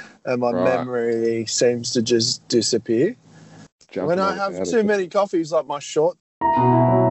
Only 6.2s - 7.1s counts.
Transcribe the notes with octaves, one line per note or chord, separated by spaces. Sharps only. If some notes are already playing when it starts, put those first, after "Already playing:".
E4 A#5
B2
E4
F#3